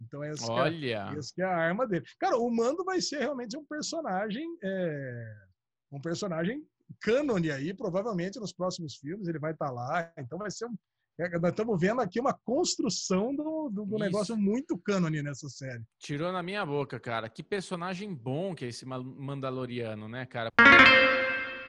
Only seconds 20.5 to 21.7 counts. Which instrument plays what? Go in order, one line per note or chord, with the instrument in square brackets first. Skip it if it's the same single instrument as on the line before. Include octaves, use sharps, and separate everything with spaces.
[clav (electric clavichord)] A#3
C#4
F4
C4
C5